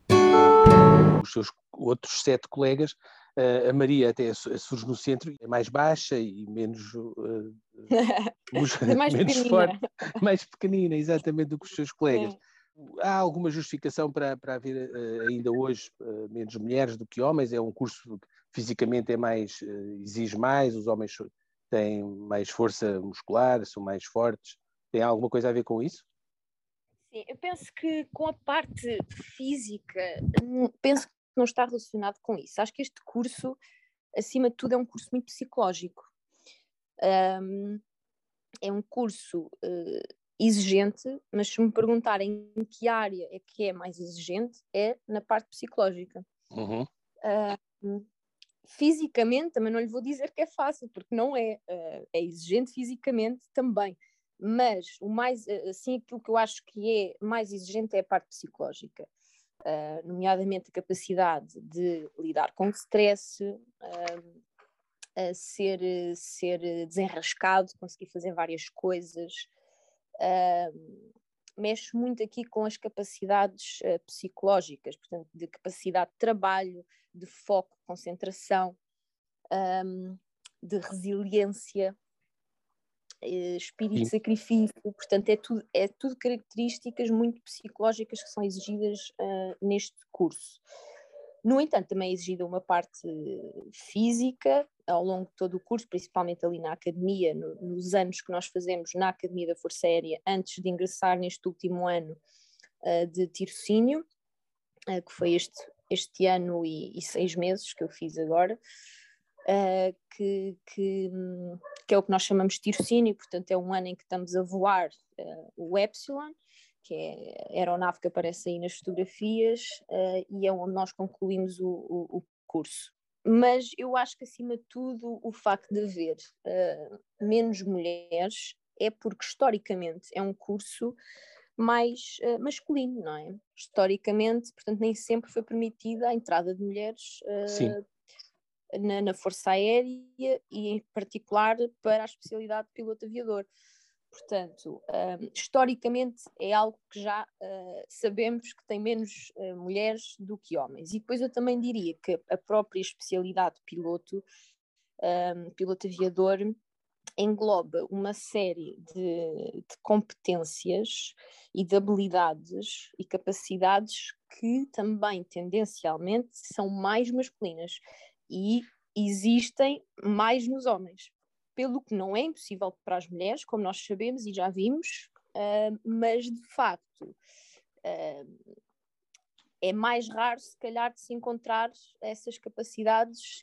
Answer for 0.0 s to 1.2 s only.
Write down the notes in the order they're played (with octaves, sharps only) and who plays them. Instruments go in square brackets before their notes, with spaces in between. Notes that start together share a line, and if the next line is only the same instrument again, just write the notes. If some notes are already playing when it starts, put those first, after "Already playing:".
[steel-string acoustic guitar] G#3 D4 F#4
[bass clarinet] A4
[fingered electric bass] G#2 D#3 G3 [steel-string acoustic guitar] B2 F#3